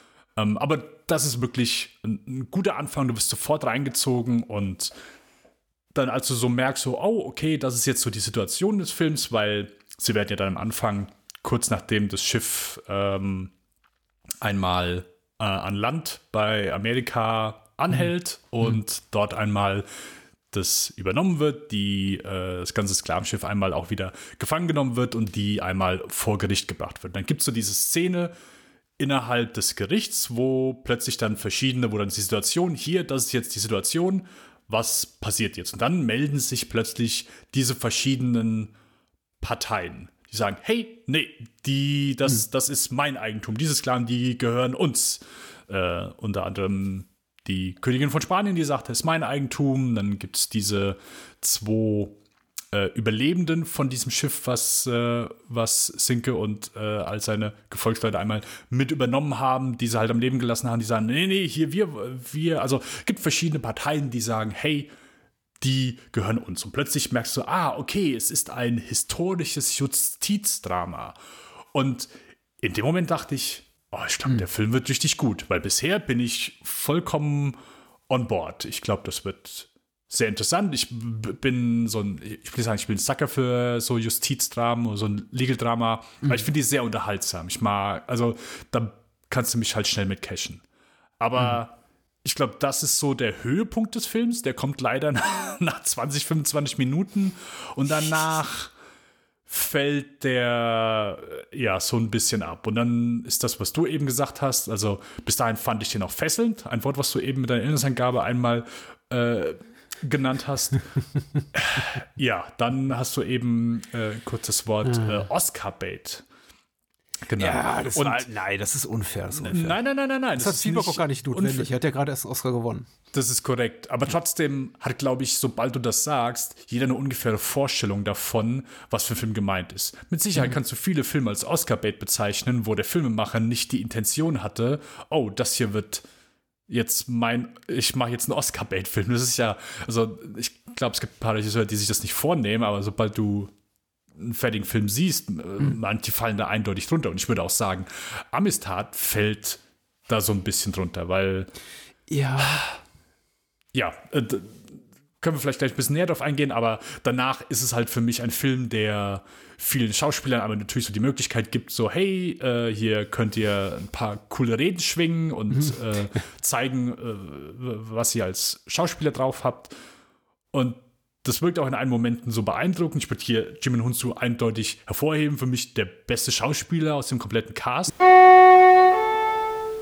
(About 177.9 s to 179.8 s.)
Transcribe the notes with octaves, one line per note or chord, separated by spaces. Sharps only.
F#4
A4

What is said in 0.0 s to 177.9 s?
Ähm, aber das ist wirklich ein, ein guter Anfang. Du wirst sofort reingezogen und dann, als du so merkst, so, oh, okay, das ist jetzt so die Situation des Films, weil sie werden ja dann am Anfang, kurz nachdem das Schiff ähm, einmal äh, an Land bei Amerika anhält und dort einmal das übernommen wird, die äh, das ganze Sklavenschiff einmal auch wieder gefangen genommen wird und die einmal vor Gericht gebracht wird. Dann gibt es so diese Szene innerhalb des Gerichts, wo plötzlich dann verschiedene, wo dann die Situation, hier, das ist jetzt die Situation, was passiert jetzt? Und dann melden sich plötzlich diese verschiedenen Parteien. Die sagen, hey, nee, die, das, das ist mein Eigentum. Diese Sklaven, die gehören uns. Äh, unter anderem die Königin von Spanien, die sagt, das ist mein Eigentum. Dann gibt es diese zwei äh, Überlebenden von diesem Schiff, was, äh, was Sinke und äh, all seine Gefolgsleute einmal mit übernommen haben, die sie halt am Leben gelassen haben, die sagen, nee, nee, hier wir, wir, also gibt verschiedene Parteien, die sagen, hey, die gehören uns. Und plötzlich merkst du, ah, okay, es ist ein historisches Justizdrama. Und in dem Moment dachte ich, oh, ich glaube, der Film wird richtig gut, weil bisher bin ich vollkommen on board. Ich glaube, das wird sehr interessant. Ich bin so ein, ich will sagen, ich bin ein Sucker für so Justizdramen oder so ein Legal Drama, aber ich finde die sehr unterhaltsam. Ich mag, also da kannst du mich halt schnell mit cashen. Aber ich glaube, das ist so der Höhepunkt des Films. Der kommt leider nach 20, 25 Minuten und danach fällt der äh, ja so ein bisschen ab. Und dann ist das, was du eben gesagt hast, also bis dahin fand ich den auch fesselnd. Ein Wort, was du eben mit deiner Inhaltsangabe einmal äh, genannt hast. ja, dann hast du eben äh, kurzes Wort äh, Oscar-Bait genannt. Ja, das und war, nein, das ist unfair. Das ist unfair. Nein, nein, nein, nein, nein. das hat Spielberg auch gar nicht notwendig. Er hat ja gerade erst Oscar gewonnen. Das ist korrekt. Aber trotzdem hat, glaube ich, sobald du das sagst, jeder eine ungefähre Vorstellung davon, was für ein Film gemeint ist. Mit Sicherheit kannst du viele Filme als Oscar-Bait bezeichnen, wo der Filmemacher nicht die Intention hatte, oh, das hier wird jetzt mein, ich mache jetzt einen Oscar-Bait-Film. Das ist ja, also ich glaube, es gibt ein paar Regisseure, die sich das nicht vornehmen, aber sobald du einen fertigen Film siehst, mhm. manche fallen da eindeutig drunter. Und ich würde auch sagen, Amistad fällt da so ein bisschen drunter, weil Ja. ja, äh, können wir vielleicht gleich ein bisschen näher drauf eingehen, aber danach ist es halt für mich ein Film, der vielen Schauspielern aber natürlich so die Möglichkeit gibt, so, hey, äh, hier könnt ihr ein paar coole Reden schwingen und äh, zeigen, äh, was ihr als Schauspieler drauf habt. Und das wirkt auch in allen Momenten so beeindruckend. Ich würde hier Jimin Hunsu eindeutig hervorheben. Für mich der beste Schauspieler aus dem kompletten Cast.